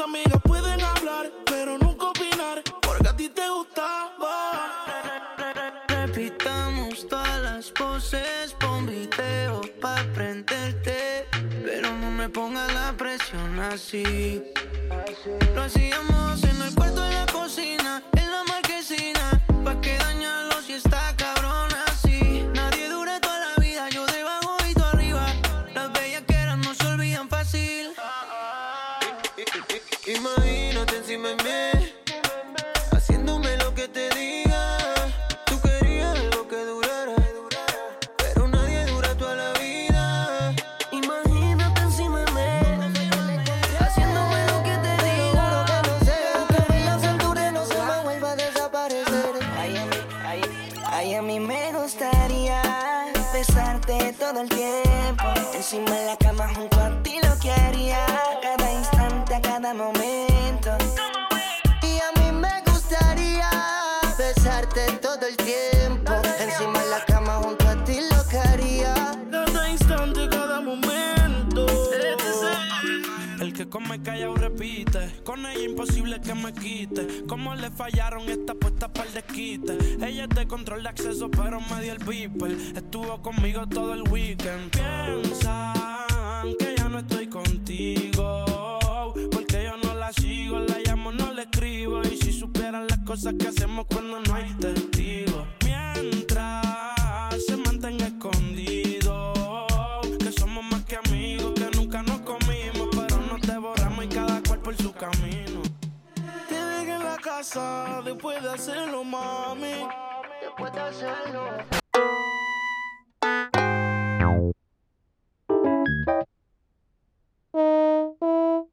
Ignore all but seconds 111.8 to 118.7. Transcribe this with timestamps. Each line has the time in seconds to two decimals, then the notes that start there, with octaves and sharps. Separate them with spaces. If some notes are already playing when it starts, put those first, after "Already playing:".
111.94 A#3 B3 B5
113.22 B3 A4
113.54 G#2 F#4 G#4 C5 G5
114.20 F2
115.49 D#4 E4 G4 A4
115.64 C#4 E4
115.86 D2 G#6
116.07 E4 C#5 D#5 G5
117.55 D#4
118.22 E4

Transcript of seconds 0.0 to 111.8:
amigas pueden hablar, pero nunca opinar, porque a ti te gustaba. Repitamos todas las poses, pon video pa' prenderte. Pero no me pongas la presión así. Lo hacíamos olvidan fácil. Imagínate encima de mí, haciéndome lo que te diga. Tú querías algo que durara, pero nadie dura toda la vida. Imagínate encima de mí, haciéndome lo que te diga. Tú querías algo que no se me vuelva a desaparecer. Ay, a mí, ay, ay, a mí me gustaría besarte todo el tiempo. Encima de la momento. Y a mí me gustaría besarte todo el tiempo. Encima de la cama junto a ti lo que haría. Cada instante, cada momento. El que come callado repite. Con ella imposible que me quite. Como le fallaron esta puesta para el desquite. Ella es de control de acceso, pero me dio el beeper. Estuvo conmigo todo el weekend. Piensan que no estoy contigo. Porque yo no la sigo, la llamo, no le escribo. Y si supieran las cosas que hacemos cuando no hay testigos. Mientras se mantenga escondido. Que somos más que amigos, que nunca nos comimos. Pero nos devoramos y cada cual por su camino. Te dejé en la casa después de hacerlo, mami. Después de hacerlo.